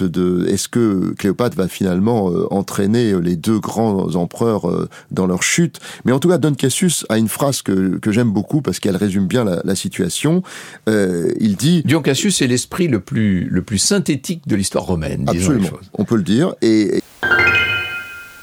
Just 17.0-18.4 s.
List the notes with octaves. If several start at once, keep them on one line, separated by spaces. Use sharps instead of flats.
G6
F6
C7
D#7
F#7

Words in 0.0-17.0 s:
de est-ce que Cléopâtre va finalement euh, entraîner les deux grands empereurs dans leur chute? Mais en tout cas, Don Cassius a une phrase que que, j'aime beaucoup parce qu'elle résume bien la, situation. Euh, il dit Dion Cassius est l'esprit le plus le plus synthétique de l'histoire romaine. Absolument, on peut le dire. Et,